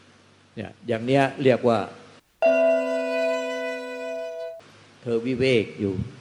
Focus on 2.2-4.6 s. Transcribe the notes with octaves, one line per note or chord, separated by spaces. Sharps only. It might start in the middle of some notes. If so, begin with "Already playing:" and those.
C4 B4 D5 E5 F#5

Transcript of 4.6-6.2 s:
เธอวิเวกอยู่